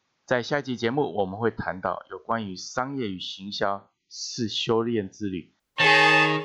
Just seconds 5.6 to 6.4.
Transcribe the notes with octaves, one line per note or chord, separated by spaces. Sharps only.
D#3 G#4 C#5 A5